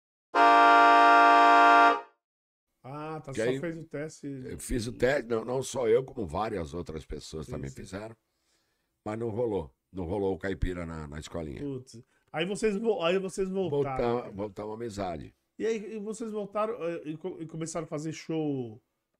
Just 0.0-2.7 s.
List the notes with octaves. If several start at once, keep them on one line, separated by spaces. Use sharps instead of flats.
D4 F4 G#4 A#4 C5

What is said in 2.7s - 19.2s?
Ah, tá. Que Só aí- fez o teste. Eu fiz o teste, não, não só eu, como várias outras pessoas também fizeram. Mas não rolou. Não rolou o caipira na, na escolinha. Putz. Aí vocês, vo- aí vocês voltaram. Voltamos, voltamos à amizade. E aí e vocês voltaram eh, e, e começaram a fazer show